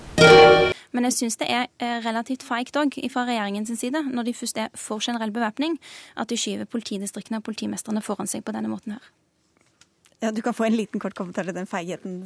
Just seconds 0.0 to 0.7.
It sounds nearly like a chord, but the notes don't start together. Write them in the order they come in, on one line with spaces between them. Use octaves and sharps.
D#5 A#4 G5 D5 F#4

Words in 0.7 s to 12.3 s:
Men jeg syns det er eh, relativt feigt òg fra regjeringens side, når de først er for generell bevæpning, at de skyver politidistriktene og politimestrene foran seg på denne måten her. Ja, Du kan få en liten kort kommentar til den feigheten